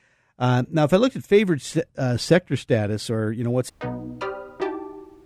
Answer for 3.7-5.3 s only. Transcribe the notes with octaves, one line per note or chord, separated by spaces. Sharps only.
B1 B2 B3 D#4
G4 C5 D5 B5 D#6 F6
D#4 E4 F#4 G4 A5 D6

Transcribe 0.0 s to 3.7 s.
uh, now, if I looked at favored se- uh, sector status, or you know what's